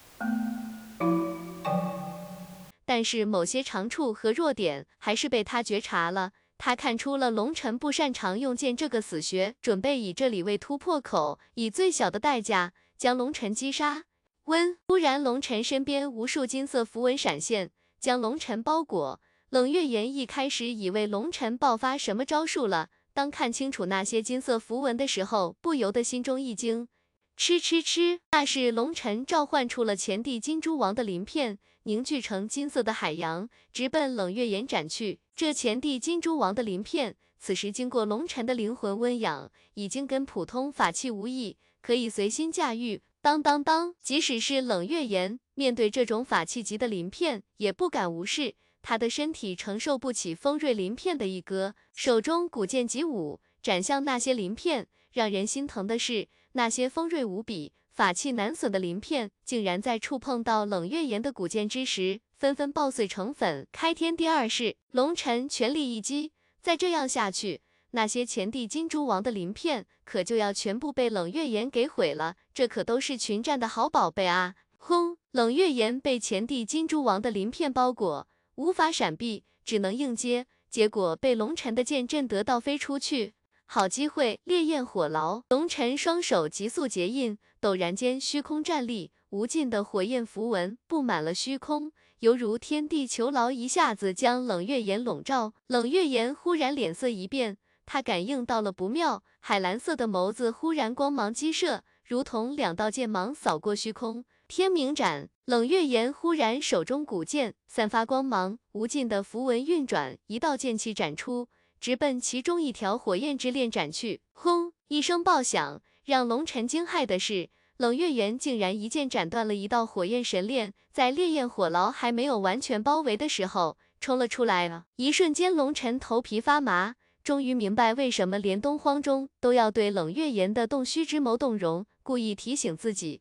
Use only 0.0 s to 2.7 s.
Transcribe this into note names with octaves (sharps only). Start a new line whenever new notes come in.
A3 B3
F3 E4 F#4 F5 B5
D3 F3 F#3 G5 G#5 C#6